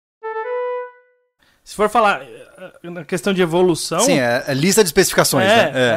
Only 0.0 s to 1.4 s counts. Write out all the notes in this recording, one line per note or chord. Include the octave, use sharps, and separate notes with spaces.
A4
A4
B4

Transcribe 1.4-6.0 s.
Se for falar eh, na questão de evolução. Sim, é, é lista de especificações, é, né?